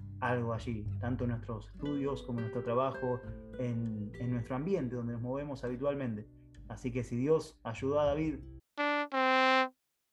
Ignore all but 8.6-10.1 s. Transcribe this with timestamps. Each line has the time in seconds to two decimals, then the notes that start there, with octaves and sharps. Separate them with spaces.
8.78 D4
9.13 C4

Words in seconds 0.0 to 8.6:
algo allí, tanto en nuestros estudios como en nuestro trabajo, en, en nuestro ambiente donde nos movemos habitualmente. Así que si Dios ayudó a David,